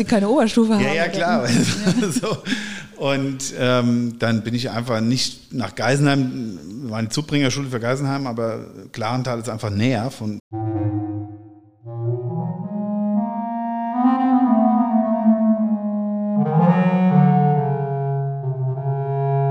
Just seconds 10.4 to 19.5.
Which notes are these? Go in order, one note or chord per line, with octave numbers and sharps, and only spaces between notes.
A2
A2
G#2
A#2
B2
E3
F#3
G#3
A#3
B3
C4
C4
B3
A3
B3
A#3
A3
A3
A#3
A3
A3
G#3
D3
D#3
E3
F3
F#3
D3
C#3
C3
C3
C3
C#3